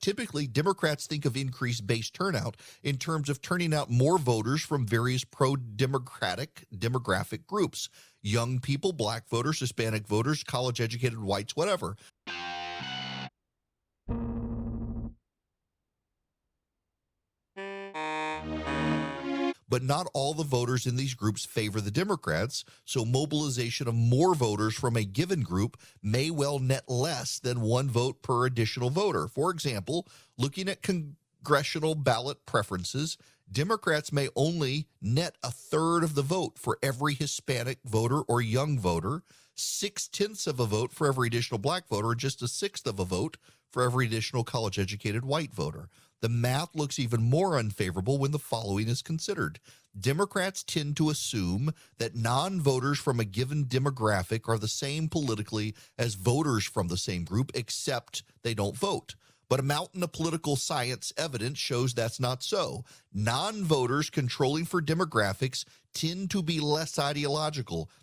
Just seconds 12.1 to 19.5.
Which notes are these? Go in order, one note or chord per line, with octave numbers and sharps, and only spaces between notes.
F4 G5
C2 F#5
D1 A#1 A2 A#3
G3
D#3
D#2 D#4
C#3
C#4 F4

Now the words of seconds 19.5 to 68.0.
But not all the voters in these groups favor the Democrats. So mobilization of more voters from a given group may well net less than one vote per additional voter. For example, looking at congressional ballot preferences, Democrats may only net a third of the vote for every Hispanic voter or young voter, six tenths of a vote for every additional black voter, and just a sixth of a vote for every additional college educated white voter. The math looks even more unfavorable when the following is considered. Democrats tend to assume that non voters from a given demographic are the same politically as voters from the same group, except they don't vote. But a mountain of political science evidence shows that's not so. Non voters controlling for demographics tend to be less ideological.